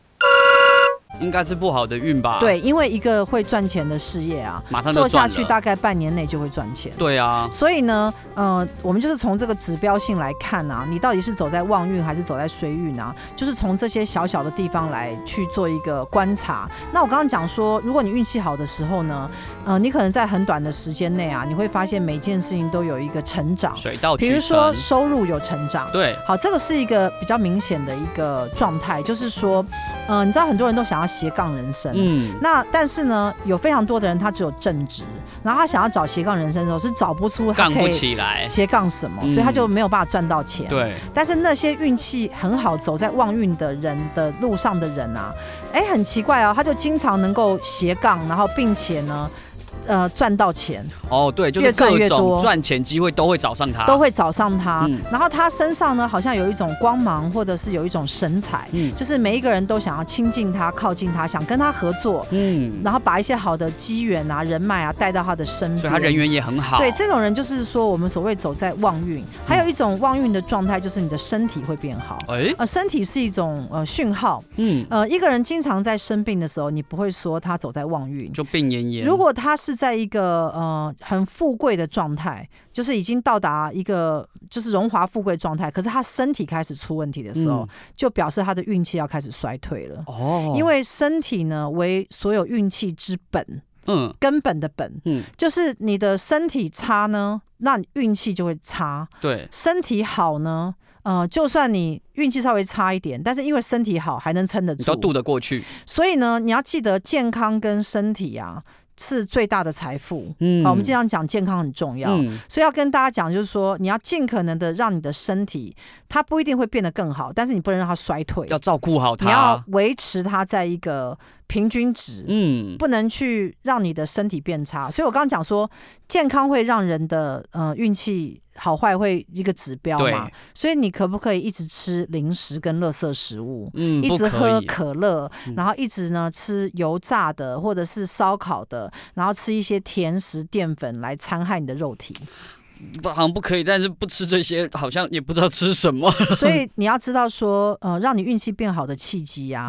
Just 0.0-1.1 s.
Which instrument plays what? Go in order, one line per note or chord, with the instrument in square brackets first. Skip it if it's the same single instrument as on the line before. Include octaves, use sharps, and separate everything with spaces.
[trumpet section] B4 C#5 [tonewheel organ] F6